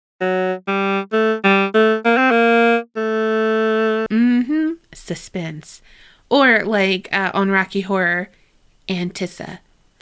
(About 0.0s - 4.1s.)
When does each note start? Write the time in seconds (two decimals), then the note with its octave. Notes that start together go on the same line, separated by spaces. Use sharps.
0.21 F#3
0.67 G3
1.13 A3
1.44 G3
1.74 A3
2.05 A#3
2.17 C4
2.31 A#3
2.96 A3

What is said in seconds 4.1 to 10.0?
Mm-hmm. Suspense. Or like uh, on Rocky Horror, Antissa.